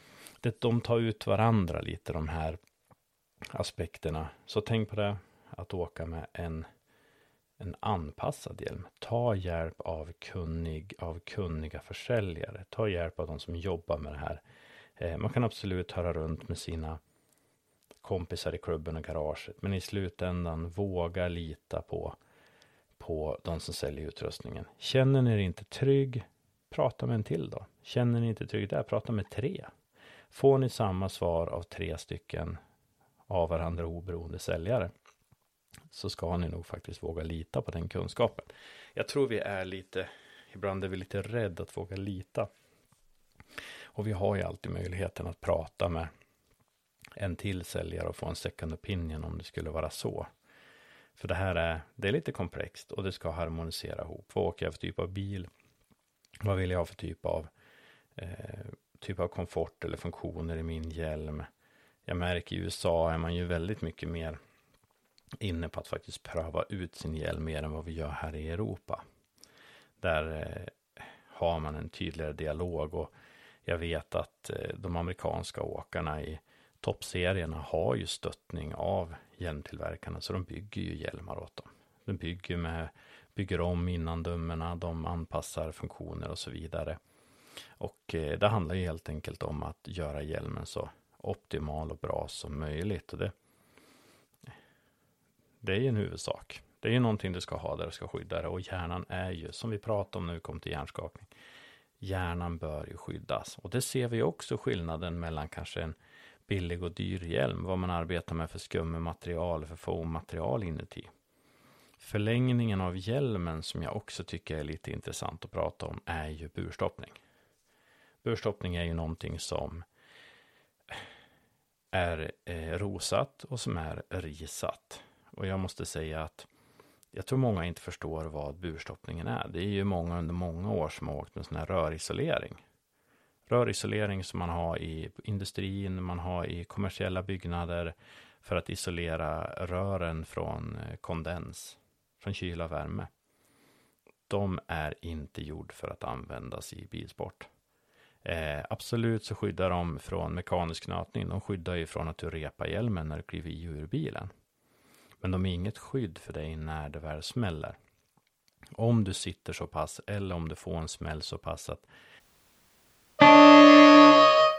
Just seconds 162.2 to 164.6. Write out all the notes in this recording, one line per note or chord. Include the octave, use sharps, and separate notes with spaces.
D4 C#5 D#5